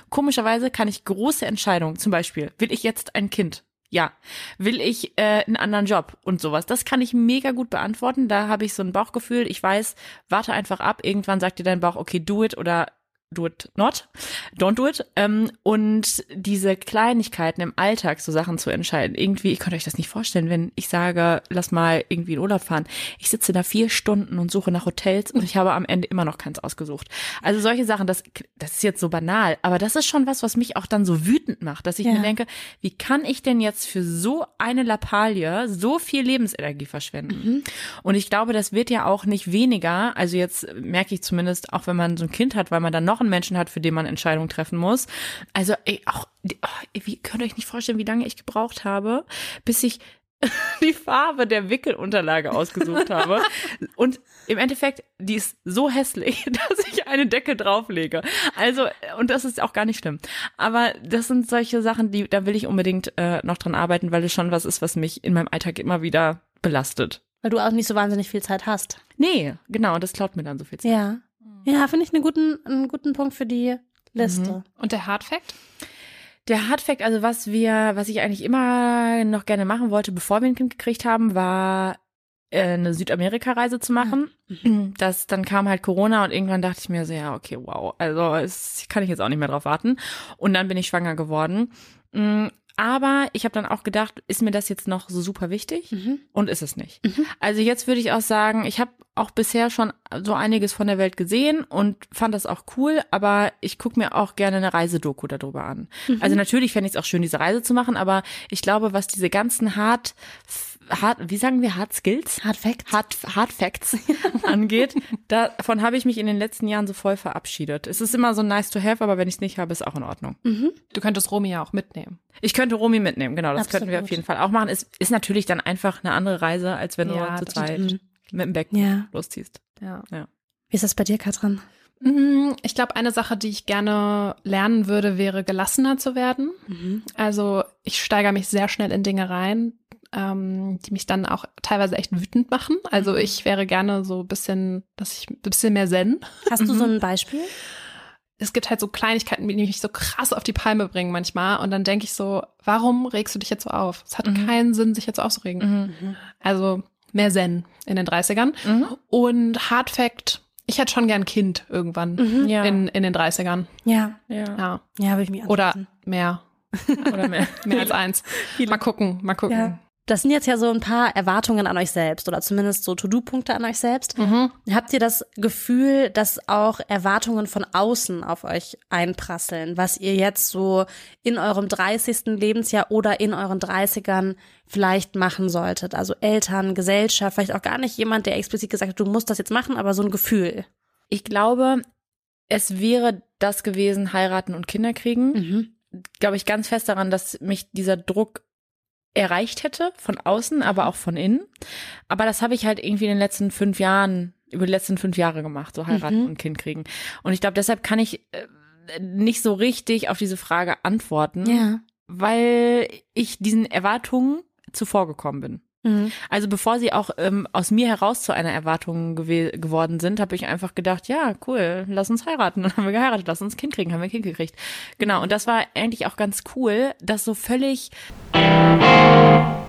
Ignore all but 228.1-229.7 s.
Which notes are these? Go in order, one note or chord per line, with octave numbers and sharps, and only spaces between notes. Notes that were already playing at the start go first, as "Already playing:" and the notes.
E3 G3
D#3 G#3 A#3 C#4 F#4 C5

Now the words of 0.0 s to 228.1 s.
Komischerweise kann ich große Entscheidungen, zum Beispiel, will ich jetzt ein Kind? Ja. Will ich äh, einen anderen Job und sowas? Das kann ich mega gut beantworten. Da habe ich so ein Bauchgefühl. Ich weiß, warte einfach ab. Irgendwann sagt dir dein Bauch, okay, do it oder do it not, don't do it. Ähm, und diese Kleinigkeiten im Alltag, so Sachen zu entscheiden. Irgendwie, ich konnte euch das nicht vorstellen, wenn ich sage, lass mal irgendwie in Urlaub fahren. Ich sitze da vier Stunden und suche nach Hotels und ich habe am Ende immer noch keins ausgesucht. Also solche Sachen, das, das ist jetzt so banal, aber das ist schon was, was mich auch dann so wütend macht, dass ich Ja. mir denke, wie kann ich denn jetzt für so eine Lappalie so viel Lebensenergie verschwenden? Und ich glaube, das wird ja auch nicht weniger. Also jetzt merke ich zumindest, auch wenn man so ein Kind hat, weil man dann noch einen Menschen hat, für den man Entscheidungen treffen muss. Also ey, auch, oh, wie könnt ihr euch nicht vorstellen, wie lange ich gebraucht habe, bis ich die Farbe der Wickelunterlage ausgesucht habe. Und im Endeffekt, die ist so hässlich, dass ich eine Decke drauflege. Also, und das ist auch gar nicht schlimm. Aber das sind solche Sachen, die, da will ich unbedingt äh, noch dran arbeiten, weil es schon was ist, was mich in meinem Alltag immer wieder belastet. Weil du auch nicht so wahnsinnig viel Zeit hast. Nee, genau, und das klaut mir dann so viel Zeit. Ja. Ja, finde ich einen guten, einen guten Punkt für die Liste. Und der Hard Fact? Der Hardfact, also was wir, was ich eigentlich immer noch gerne machen wollte, bevor wir ein Kind gekriegt haben, war äh, eine Südamerika-Reise zu machen. Das, dann kam halt Corona und irgendwann dachte ich mir so, ja, okay, wow, also es kann ich jetzt auch nicht mehr drauf warten. Und dann bin ich schwanger geworden. Aber ich habe dann auch gedacht, ist mir das jetzt noch so super wichtig? Und ist es nicht. Also jetzt würde ich auch sagen, ich habe auch bisher schon so einiges von der Welt gesehen und fand das auch cool, aber ich gucke mir auch gerne eine Reisedoku darüber an. Also natürlich fände ich es auch schön, diese Reise zu machen, aber ich glaube, was diese ganzen hart, hart wie sagen wir, hard Skills? Hard Facts. Hard, Hard Facts angeht, davon habe ich mich in den letzten Jahren so voll verabschiedet. Es ist immer so nice to have, aber wenn ich es nicht habe, ist auch in Ordnung. Du könntest Romy ja auch mitnehmen. Ich könnte Romy mitnehmen, genau, das könnten wir Absolut. auf jeden Fall auch machen. Es ist natürlich dann einfach eine andere Reise, als wenn Ja, du zu das zweit. stimmt. mit dem Becken Ja. losziehst. Ja. Wie ist das bei dir, Katrin? Mm, Ich glaube, eine Sache, die ich gerne lernen würde, wäre gelassener zu werden. Mhm. Also ich steigere mich sehr schnell in Dinge rein, ähm, die mich dann auch teilweise echt wütend machen. Also ich wäre gerne so ein bisschen, dass ich ein bisschen mehr zen. Hast du so ein Beispiel? Es gibt halt so Kleinigkeiten, die mich so krass auf die Palme bringen manchmal. Und dann denke ich so, warum regst du dich jetzt so auf? Es hat Mhm. keinen Sinn, sich jetzt aufzuregen. Mhm. Also mehr Zen in den 30ern. Mhm. Und Hard Fact, ich hätte schon gern Kind irgendwann Mhm. Ja. in, in den 30ern. Ja, ja. Ja. ja, würde ich mich Oder anschließen. mehr. Oder mehr. Mehr als eins. Mal gucken, mal gucken. Ja. Das sind jetzt ja so ein paar Erwartungen an euch selbst oder zumindest so To-Do-Punkte an euch selbst. Mhm. Habt ihr das Gefühl, dass auch Erwartungen von außen auf euch einprasseln, was ihr jetzt so in eurem 30. Lebensjahr oder in euren 30ern vielleicht machen solltet? Also Eltern, Gesellschaft, vielleicht auch gar nicht jemand, der explizit gesagt hat, du musst das jetzt machen, aber so ein Gefühl. Ich glaube, es wäre das gewesen, heiraten und Kinder kriegen. Mhm. Glaube ich ganz fest daran, dass mich dieser Druck erreicht hätte, von außen, aber auch von innen. Aber das habe ich halt irgendwie in den letzten fünf Jahren, über die letzten fünf Jahre gemacht, so heiraten Mhm. und Kind kriegen. Und ich glaube, deshalb kann ich äh, nicht so richtig auf diese Frage antworten, Ja. weil ich diesen Erwartungen zuvorgekommen bin. Mhm. Also bevor sie auch ähm, aus mir heraus zu einer Erwartung gew geworden sind, habe ich einfach gedacht, ja, cool, lass uns heiraten. Dann haben wir geheiratet, lass uns ein Kind kriegen, haben wir ein Kind gekriegt. Genau, und das war eigentlich auch ganz cool, das so völlig